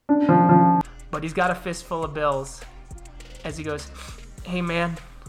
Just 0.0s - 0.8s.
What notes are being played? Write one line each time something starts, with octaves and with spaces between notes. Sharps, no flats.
D4
F3
F3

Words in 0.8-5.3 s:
but he's got a fistful of bills. As he goes, "Hey man,